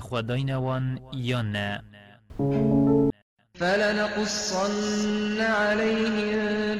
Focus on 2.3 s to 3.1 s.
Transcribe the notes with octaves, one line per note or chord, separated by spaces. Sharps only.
C#3
A3
C#4
A4